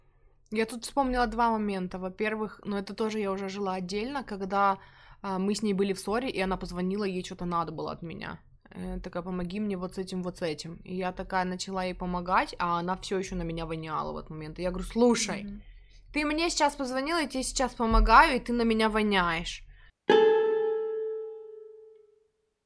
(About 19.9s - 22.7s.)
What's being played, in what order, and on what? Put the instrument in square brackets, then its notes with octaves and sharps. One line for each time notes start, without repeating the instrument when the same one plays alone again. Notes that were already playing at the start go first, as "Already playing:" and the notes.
[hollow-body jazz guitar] G#4 A4